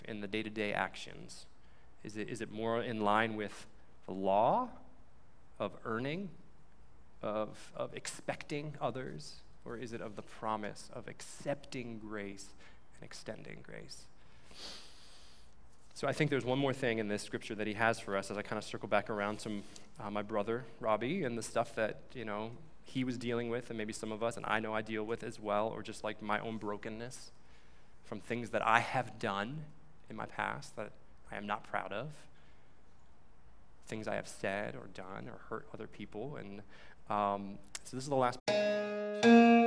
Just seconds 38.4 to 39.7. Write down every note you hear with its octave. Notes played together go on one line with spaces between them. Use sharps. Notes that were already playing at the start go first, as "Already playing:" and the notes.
G#3
A#3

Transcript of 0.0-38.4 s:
in the day to day actions? Is it, is it more in line with the law of earning, of, of expecting others, or is it of the promise of accepting grace and extending grace? So I think there's one more thing in this scripture that he has for us as I kind of circle back around to uh, my brother Robbie and the stuff that you know he was dealing with, and maybe some of us, and I know I deal with as well, or just like my own brokenness from things that I have done in my past that I am not proud of, things I have said or done or hurt other people, and um, so this is the last